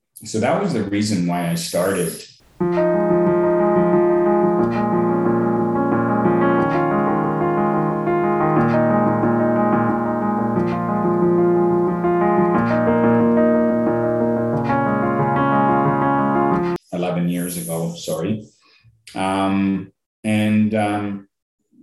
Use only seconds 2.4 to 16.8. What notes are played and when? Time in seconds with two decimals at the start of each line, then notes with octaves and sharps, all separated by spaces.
2.60 F3
2.77 D#4
2.94 G#3
3.10 F3
3.27 F3
3.43 D#4
3.60 G#3
3.76 F3
3.93 F3
4.09 D#4
4.26 G#3
4.43 F3
4.59 A#2
4.76 G#3
4.92 F3
5.09 C#4
5.25 A#2
5.41 G#3
5.58 F3
5.75 C#4
5.92 A#2
6.08 G#3
6.25 F3
6.41 C#4
6.58 D#3
6.74 F4
6.91 G#3
7.07 D#3
7.24 D#3
7.41 F4
7.57 G#3
7.74 D#3
7.91 D#3
8.07 F4
8.23 G#3
8.40 D#3
8.56 A#2
8.73 D#4
8.90 G#3
9.06 A#2
9.23 A#2
9.40 D#4
9.56 G#3
9.73 A#2
9.89 A#2
10.05 D#4
10.22 G#3
10.38 A#2
10.56 F3
10.72 F4
10.88 G#3
11.04 F3
11.22 F3
11.38 F4
11.55 G#3
11.71 F3
11.88 F3
12.04 F4
12.21 G#3
12.38 F3
12.55 A#2
12.70 D#4
12.87 A#3
13.04 A#2
13.20 A#2
13.37 D#4
13.54 A#3
13.70 A#2
13.87 A#2
14.03 D#4
14.20 A#3
14.36 A#2
14.53 C#3
14.69 C#4
14.86 G#3
15.02 F4
15.19 C#3
15.36 C#4
15.52 G#3
15.69 F4
15.85 C#3
16.02 C#4
16.19 G#3
16.35 F4
16.52 F3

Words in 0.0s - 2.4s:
So that was the reason why I started